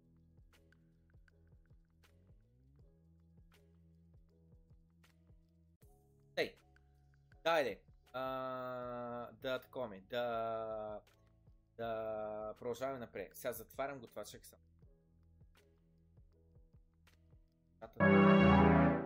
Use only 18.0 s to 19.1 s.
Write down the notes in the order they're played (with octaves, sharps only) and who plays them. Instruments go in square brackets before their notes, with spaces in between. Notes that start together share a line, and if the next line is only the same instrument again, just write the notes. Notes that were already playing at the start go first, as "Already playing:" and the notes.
Already playing: [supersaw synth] G2 E3 G3 C#5
E2 C#3 E3 G3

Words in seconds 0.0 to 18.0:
Ей, дайде, а, да таковаме, да, да продължаваме напред. Сега затварям го това, чак съм. Чата